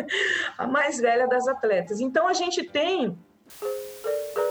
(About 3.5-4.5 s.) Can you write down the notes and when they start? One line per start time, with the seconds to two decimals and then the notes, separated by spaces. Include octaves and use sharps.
3.62 G#4 C5
4.04 A4 A#4 D5
4.36 G#4 A#4 B4 D5 A#5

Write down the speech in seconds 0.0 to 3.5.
a mais velha das atletas. Então a gente tem